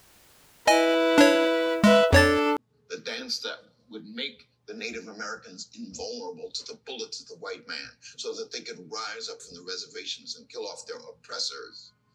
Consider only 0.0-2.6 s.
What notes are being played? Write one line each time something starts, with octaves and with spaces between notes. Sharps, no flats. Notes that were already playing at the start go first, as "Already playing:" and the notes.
E4 B4 D#5 G#5
D4 C#5
G#3 B4 E5
F2 D4 A4 C#5 A6